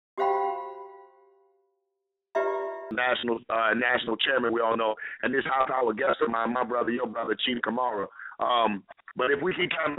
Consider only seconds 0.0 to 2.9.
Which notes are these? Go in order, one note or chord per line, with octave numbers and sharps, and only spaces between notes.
F#4 G4 C5 F5 G5 B5
F4 G4 B4 D5 E5 A#5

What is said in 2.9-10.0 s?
national uh, national chairman, we all know, and this high power guest of mine, my brother, your brother, Chief Kamara. Um, but if we can kind